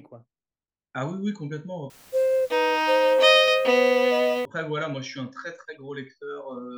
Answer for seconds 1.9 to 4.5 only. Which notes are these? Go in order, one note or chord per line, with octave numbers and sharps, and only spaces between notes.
C5
D#4 B4
C5
D#5
B3
D#5